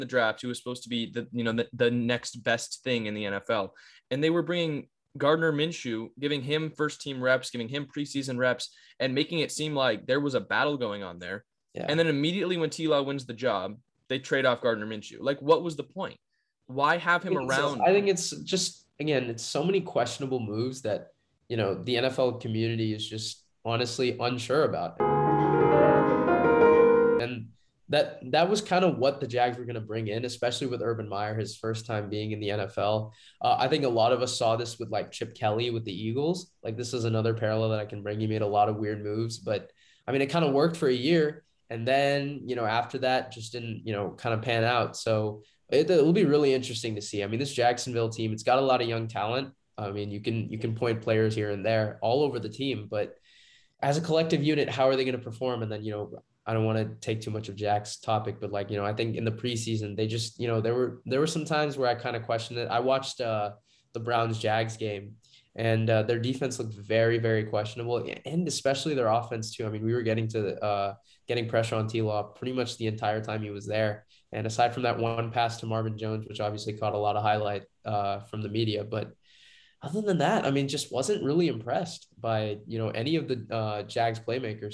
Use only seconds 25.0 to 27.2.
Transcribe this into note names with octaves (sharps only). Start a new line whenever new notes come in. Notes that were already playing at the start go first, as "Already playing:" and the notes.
Already playing: D2 A#2 G#3 B3 G#4
D3
D#3
F#3
A#4
F1 G#4
D4
F2
D#4
G#3
B3
D#2 F4
D#3 A#4
G#3 A#4
B3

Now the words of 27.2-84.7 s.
And that that was kind of what the Jags were going to bring in, especially with Urban Meyer, his first time being in the NFL. Uh, I think a lot of us saw this with like Chip Kelly with the Eagles. Like this is another parallel that I can bring. He made a lot of weird moves, but I mean, it kind of worked for a year. And then, you know, after that, just didn't, you know, kind of pan out. So it, will be really interesting to see. I mean, this Jacksonville team, it's got a lot of young talent. I mean, you can you can point players here and there all over the team, but as a collective unit, how are they going to perform? And then, you know, I don't want to take too much of Jack's topic, but like, you know, I think in the preseason, they just, you know, there were there were some times where I kind of questioned it. I watched uh the Browns Jags game and uh, their defense looked very very questionable and especially their offense too. I mean we were getting to uh, getting pressure on t-law pretty much the entire time he was there. And aside from that one pass to marvin jones which obviously caught a lot of highlight uh, from the media but other than that i mean just wasn't really impressed by you know any of the uh, jags playmakers.